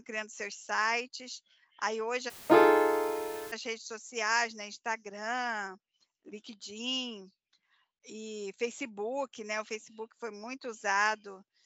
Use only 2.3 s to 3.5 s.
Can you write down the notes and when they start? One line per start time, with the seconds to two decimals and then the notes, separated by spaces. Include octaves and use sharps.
2.50 D#4 F4 G#4 A4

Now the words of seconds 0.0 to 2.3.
criando seus sites. Aí hoje